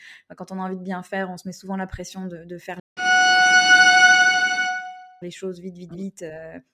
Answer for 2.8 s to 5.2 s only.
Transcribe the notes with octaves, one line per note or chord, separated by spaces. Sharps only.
F#5 F#6